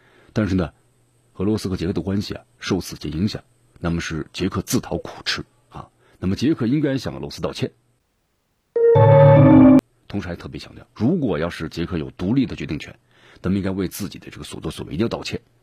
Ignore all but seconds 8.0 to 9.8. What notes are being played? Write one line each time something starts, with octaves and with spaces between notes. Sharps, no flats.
A#4
A2 D3 C#5 A5
C4 D#4 D5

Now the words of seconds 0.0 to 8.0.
但是呢，俄罗斯和捷克的关系啊受此节影响，那么是捷克自讨苦吃啊。那么捷克应该向俄罗斯道歉，